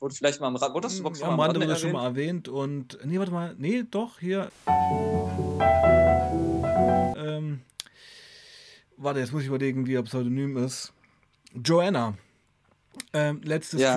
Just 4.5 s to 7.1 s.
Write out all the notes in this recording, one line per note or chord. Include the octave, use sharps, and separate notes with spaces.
F#2 F#5 A5
D3 A3
F#2
D3 F#3
E1 E5 G5
E2 C3 F#3 B3 E5
D2 F#5
C3 E3 G3
F#1
E5
F#2 F#3 B3 F#5
G5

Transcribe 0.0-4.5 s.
Wurde vielleicht mal am Rand. Wurde das überhaupt ja, am Rande wurde schon mal erwähnt und. Nee, warte mal. Nee, doch, hier.